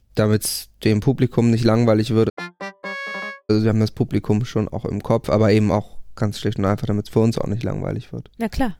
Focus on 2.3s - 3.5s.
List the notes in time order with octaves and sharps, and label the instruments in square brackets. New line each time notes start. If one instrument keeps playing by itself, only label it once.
[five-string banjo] F3 [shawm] F4
[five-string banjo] G3 [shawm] G4
[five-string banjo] G3 [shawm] C#5
[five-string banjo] G#3
G3
G#3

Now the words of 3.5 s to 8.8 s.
Also wir haben das Publikum schon auch im Kopf, aber eben auch ganz schlicht und einfach, damit es für uns auch nicht langweilig wird. Ja, klar.